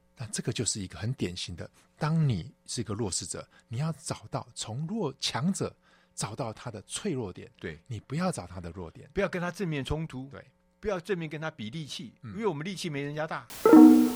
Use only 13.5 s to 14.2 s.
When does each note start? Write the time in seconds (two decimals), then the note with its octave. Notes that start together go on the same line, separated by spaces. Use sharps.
13.66 A4
13.69 A#4
13.73 D#4
13.76 B3